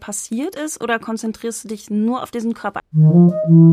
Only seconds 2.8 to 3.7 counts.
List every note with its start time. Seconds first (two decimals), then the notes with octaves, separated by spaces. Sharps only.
2.93 D#3
3.12 F3
3.29 D#5
3.46 E3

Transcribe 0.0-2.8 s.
passiert ist? Oder konzentrierst du dich nur auf diesen Körper?